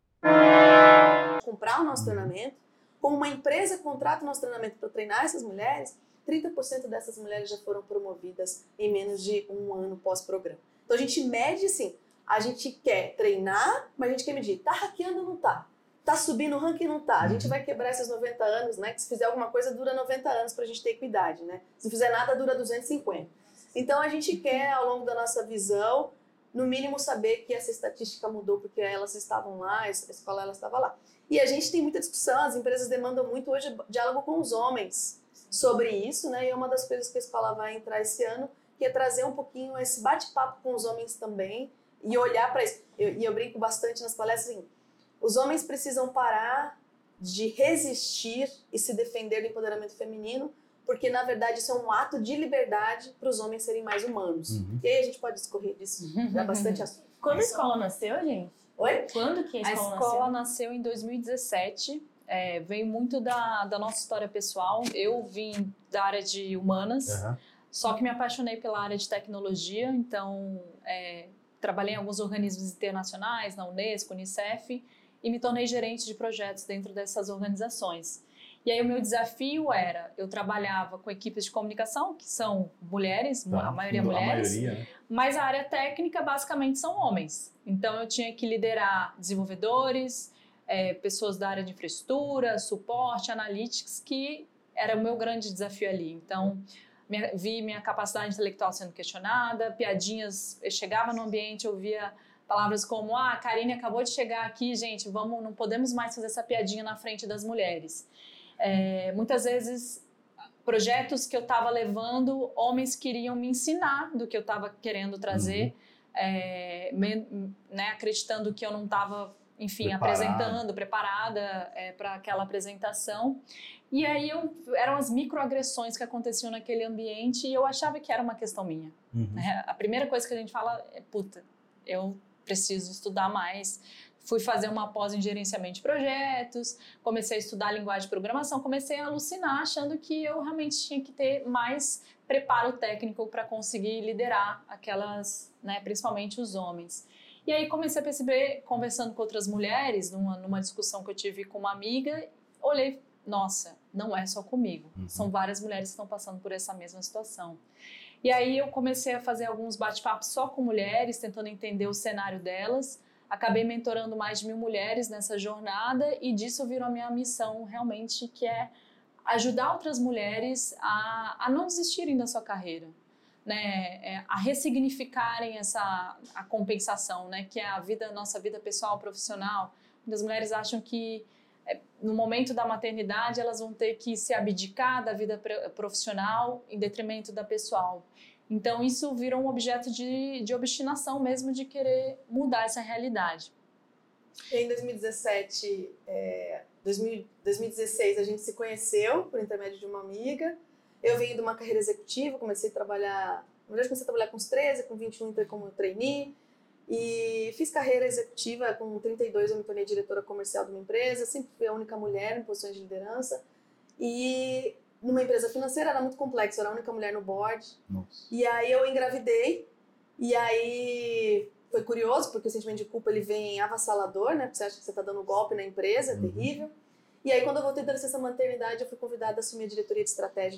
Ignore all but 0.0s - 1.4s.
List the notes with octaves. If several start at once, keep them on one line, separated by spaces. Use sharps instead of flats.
D3 E3 D#4 F4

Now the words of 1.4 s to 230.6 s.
comprar o nosso treinamento, como uma empresa contrata o nosso treinamento para treinar essas mulheres, 30% dessas mulheres já foram promovidas em menos de um ano pós-programa. Então a gente mede assim, a gente quer treinar, mas a gente quer medir, tá hackeando ou não tá? Tá subindo o ranking não tá? A gente vai quebrar esses 90 anos, né? Que se fizer alguma coisa dura 90 anos pra gente ter equidade, né? Se fizer nada dura 250. Então a gente quer, ao longo da nossa visão, no mínimo saber que essa estatística mudou porque elas estavam lá, a escola ela estava lá. E a gente tem muita discussão, as empresas demandam muito hoje diálogo com os homens sobre isso, né? E é uma das coisas que a escola vai entrar esse ano, que é trazer um pouquinho esse bate-papo com os homens também e olhar para isso. Eu- E eu, brinco bastante nas palestras assim, os homens precisam parar de resistir e se defender do empoderamento feminino, porque na verdade isso é um ato de liberdade para os homens serem mais humanos. Uhum. E aí a gente pode discorrer disso, dá bastante assunto. Quando a escola nasceu, gente? Oi? Quando que a A escola, escola nasceu? nasceu em 2017 é, veio muito da, da nossa história pessoal. Eu vim da área de humanas, Aham. só que me apaixonei pela área de tecnologia, então é, trabalhei em alguns organismos internacionais, na Unesco, Unicef, e me tornei gerente de projetos dentro dessas organizações. E aí o meu desafio era, eu trabalhava com equipes de comunicação, que são mulheres, Tá. a maioria mulheres, maioria, né? mas a área técnica basicamente são homens. Então eu tinha que liderar desenvolvedores, eh, pessoas da área de infraestrutura, suporte, analytics, que era o meu grande desafio ali. Então minha- vi minha capacidade intelectual sendo questionada, piadinhas, eu chegava no ambiente, eu via palavras como ah, a Karine acabou de chegar aqui, gente, vamos, não podemos mais fazer essa piadinha na frente das mulheres. Eh, muitas vezes projetos que eu estava levando, homens queriam me ensinar do que eu estava querendo trazer, é, me- né, acreditando que eu não estava, enfim, Preparada. apresentando, preparada para aquela apresentação. E aí eu, eram as microagressões que aconteciam naquele ambiente e eu achava que era uma questão minha. Uhum. né? A primeira coisa que a gente fala é, puta, eu preciso estudar mais. Fui fazer uma pós em gerenciamento de projetos, comecei a estudar linguagem de programação, comecei a alucinar achando que eu realmente tinha que ter mais preparo técnico para conseguir liderar aquelas, né, principalmente os homens. E aí comecei a perceber, conversando com outras mulheres, numa, numa discussão que eu tive com uma amiga, olhei, nossa, não é só comigo, Uhum. são várias mulheres que estão passando por essa mesma situação. E aí eu comecei a fazer alguns bate-papos só com mulheres, tentando entender o cenário delas. Acabei mentorando mais de mil mulheres nessa jornada e disso virou a minha missão realmente, que é ajudar outras mulheres a, a não desistirem da sua carreira, né, é, a ressignificarem essa a compensação, né, que é a vida, nossa vida pessoal, profissional. Muitas mulheres acham que no momento da maternidade elas vão ter que se abdicar da vida profissional em detrimento da pessoal. Então isso virou um objeto de, de obstinação mesmo de querer mudar essa realidade. Em 2017, é, 2000 2016, a gente se conheceu por intermédio de uma amiga. Eu vim de uma carreira executiva, comecei a trabalhar. Na verdade, comecei a trabalhar com uns 13, com 21 entrei como trainee. E fiz carreira executiva, com 32 eu me tornei diretora comercial de uma empresa, sempre fui a única mulher em posições de liderança. E numa empresa financeira era muito complexo, eu era a única mulher no board. Nossa. E aí eu engravidei, e aí foi curioso, porque o sentimento de culpa ele vem avassalador, né? Porque você acha que você tá dando golpe na empresa, é Uhum. terrível. E aí quando eu voltei da licença maternidade, eu fui convidada a assumir a diretoria de estratégia